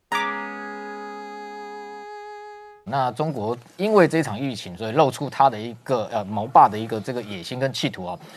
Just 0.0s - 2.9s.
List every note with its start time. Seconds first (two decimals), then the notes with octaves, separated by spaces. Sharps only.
0.12 G#3 B3 C#4 G#4 A#5 D6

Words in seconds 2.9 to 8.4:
那中国因为这场疫情，所以露出他的一个呃谋霸的一个这个野心跟企图哦，